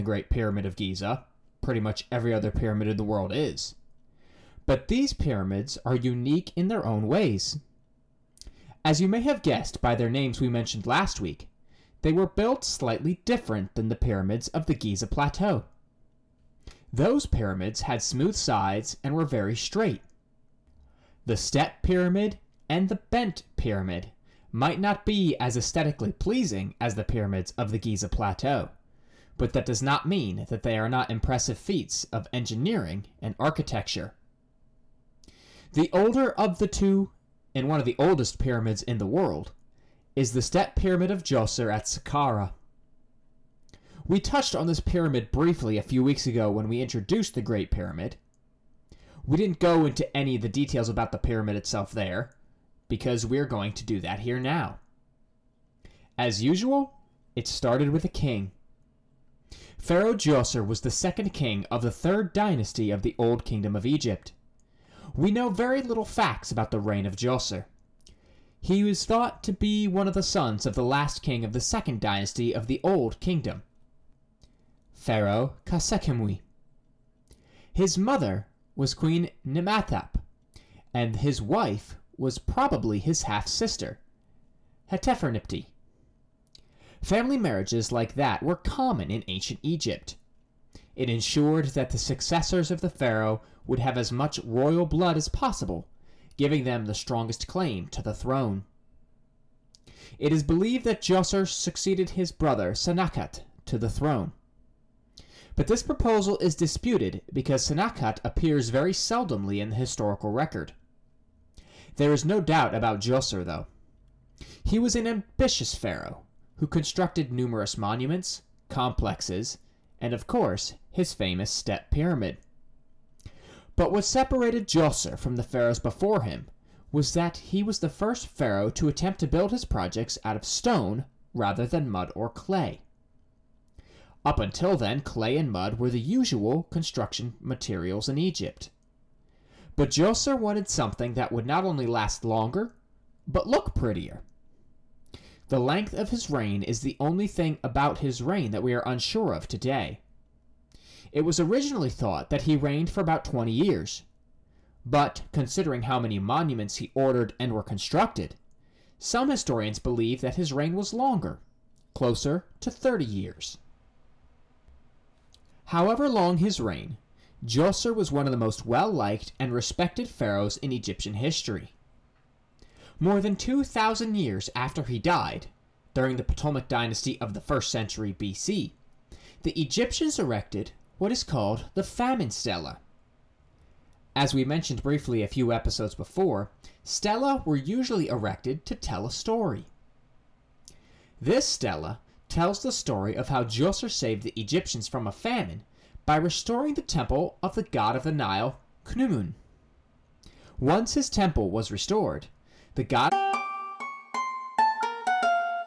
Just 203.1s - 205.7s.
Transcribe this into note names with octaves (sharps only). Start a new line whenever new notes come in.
G4
D6
C#6
C6
A5
A#4
F#5
F5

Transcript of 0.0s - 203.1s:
the Great Pyramid of Giza. Pretty much every other pyramid in the world is. But these pyramids are unique in their own ways. As you may have guessed by their names we mentioned last week, they were built slightly different than the pyramids of the Giza Plateau. Those pyramids had smooth sides and were very straight. The step pyramid and the bent pyramid might not be as aesthetically pleasing as the pyramids of the Giza Plateau, but that does not mean that they are not impressive feats of engineering and architecture. The older of the two, and one of the oldest pyramids in the world, is the step pyramid of Djoser at Saqqara. We touched on this pyramid briefly a few weeks ago when we introduced the Great Pyramid, we didn't go into any of the details about the pyramid itself there, because we're going to do that here now. As usual, it started with a king. Pharaoh Djoser was the second king of the third dynasty of the Old Kingdom of Egypt. We know very little facts about the reign of Djoser. He was thought to be one of the sons of the last king of the second dynasty of the Old Kingdom, Pharaoh Khasekhemwy. His mother was Queen Nematap, and his wife was probably his half sister, Hetephernebti. Family marriages like that were common in ancient Egypt. It ensured that the successors of the pharaoh would have as much royal blood as possible, giving them the strongest claim to the throne. It is believed that Djoser succeeded his brother Senauket to the throne. But this proposal is disputed because Senauket appears very seldomly in the historical record. There is no doubt about Djoser, though. He was an ambitious pharaoh who constructed numerous monuments, complexes, and of course, his famous step pyramid. But what separated Djoser from the pharaohs before him was that he was the first pharaoh to attempt to build his projects out of stone rather than mud or clay. Up until then, clay and mud were the usual construction materials in Egypt. But Djoser wanted something that would not only last longer, but look prettier. The length of his reign is the only thing about his reign that we are unsure of today. It was originally thought that he reigned for about 20 years. But, considering how many monuments he ordered and were constructed, some historians believe that his reign was longer, closer to 30 years. However long his reign, Djoser was one of the most well liked and respected pharaohs in Egyptian history. More than 2,000 years after he died, during the Ptolemaic dynasty of the 1st century BC, the Egyptians erected what is called the famine stela. As we mentioned briefly a few episodes before, stela were usually erected to tell a story. This stela tells the story of how Djoser saved the Egyptians from a famine by restoring the temple of the god of the Nile, Khnum. Once his temple was restored, the god